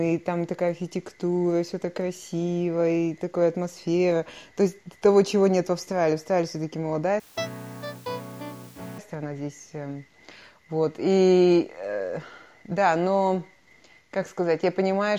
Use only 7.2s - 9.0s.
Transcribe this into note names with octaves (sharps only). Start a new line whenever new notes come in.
B2 F#3 A3 C#4 E5
D5
B2 F#3 A3 C#4 B4
D4
B2 F#3 A3 C#4